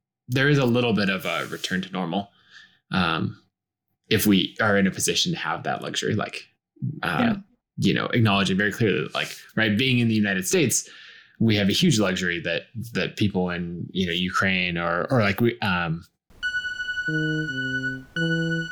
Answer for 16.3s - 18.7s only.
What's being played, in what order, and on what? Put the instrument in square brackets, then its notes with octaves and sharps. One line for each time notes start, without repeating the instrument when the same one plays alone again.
[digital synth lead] F#6
[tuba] D#3
C3
[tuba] E3 [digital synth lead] F#6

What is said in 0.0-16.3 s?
there is a little bit of a return to normal um, if we are in a position to have that luxury like uh, yeah. you know acknowledging very clearly like right being in the united states we have a huge luxury that that people in you know Ukraine or or like we um